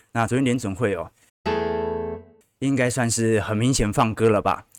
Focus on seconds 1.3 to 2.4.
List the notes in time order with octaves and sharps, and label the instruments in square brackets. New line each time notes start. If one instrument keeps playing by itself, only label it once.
[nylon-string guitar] E2 A3 E4 G#4 A4